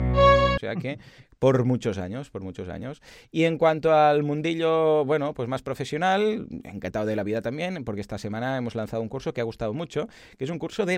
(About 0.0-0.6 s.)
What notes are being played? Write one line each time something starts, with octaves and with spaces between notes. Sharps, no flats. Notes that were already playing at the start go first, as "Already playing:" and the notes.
Already playing: B1 B2 F#3
C#5